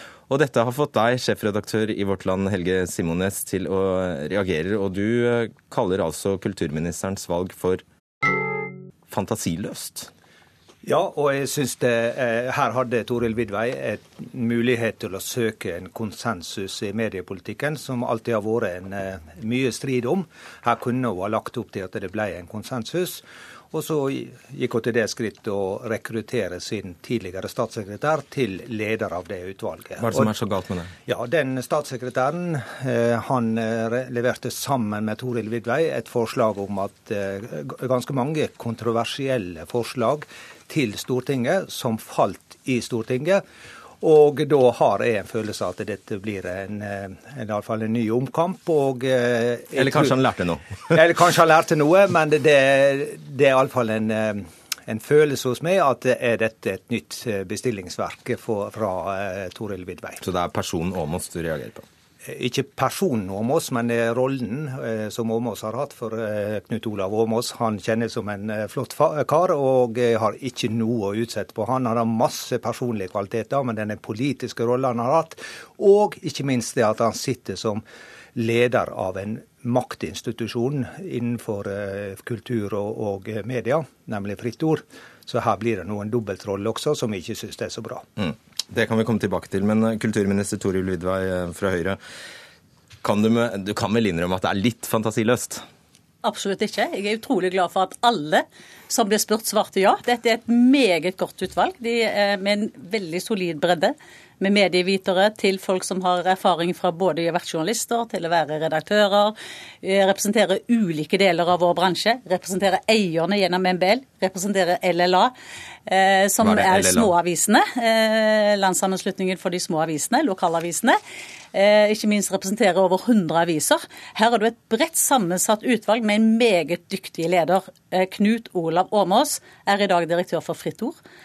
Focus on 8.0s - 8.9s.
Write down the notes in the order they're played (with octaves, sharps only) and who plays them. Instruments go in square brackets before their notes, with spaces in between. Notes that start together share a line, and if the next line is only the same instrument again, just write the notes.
[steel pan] C#3 F#3 [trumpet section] G#4 A4 [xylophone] E6 B6 [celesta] C7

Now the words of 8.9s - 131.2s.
fantasiløst. Ja, og jeg synes det, eh, her hadde Toril Vidvei et mulighet til å søke en konsensus i mediepolitikken, som alltid har vært en eh, mye strid om. Her kunne hun ha lagt opp til at det ble en konsensus. Og så gikk hun til det skritt å rekruttere sin tidligere statssekretær til leder av det utvalget. Hva er det som er så galt med det? Ja, Den statssekretæren eh, han leverte sammen med Toril Vidvei et forslag om at ganske mange kontroversielle forslag til Stortinget som falt i Stortinget. Og da har jeg en følelse av at dette blir en, eh, en, en ny omkamp. Og, eh, Eller kanskje han lærte noe? Eller kanskje han lærte noe, men det, det er iallfall en, eh, en følelse hos meg at det er dette et nytt bestillingsverk for, fra Toril Vidvei. Så det er personen Åmås du reagerer på? Ikke personen Åmås, men eh, rollen eh, som Åmås har hatt. For eh, Knut Olav Åmås han kjennes som en eh, flott kar, og eh, har ikke noe å utsette på han. Har masse personlige kvaliteter, men den politiske rollen han har hatt, og ikke minst det at han sitter som leder av en maktinstitusjon innenfor eh, kultur og, eh, media, nemlig Fritt Ord. Så her blir det nå en dobbeltrolle også, som vi ikke syns er så bra. Mm. Det kan vi komme tilbake til. Men eh, kulturminister Toril Vidvei eh, fra Høyre, kan du, med, du kan vel innrømme at det er litt fantasiløst? Absolutt ikke. Jeg er utrolig glad for at alle som ble spurt, svarte ja. Dette er et meget godt utvalg de, med en veldig solid bredde. Med medievitere til folk som har erfaring fra både å være journalister til å være redaktører. eh, Representere ulike deler av vår bransje. Representere eierne gjennom MBL. Representere LLA, eh, som Hva er LLA? småavisene. Eh, Landssammenslutningen for de små avisene, lokalavisene. Eh, ikke minst representere over 100 aviser. Her har du et bredt sammensatt utvalg med en meget dyktig leder. Eh, Knut Olav Åmås er i dag direktør for Fritt Ord.